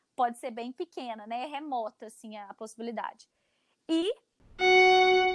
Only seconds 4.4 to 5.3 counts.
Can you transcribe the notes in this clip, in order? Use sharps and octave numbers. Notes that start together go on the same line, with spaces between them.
F#4 F#5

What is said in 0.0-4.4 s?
pode ser bem pequena, né? É remota, assim, a possibilidade. E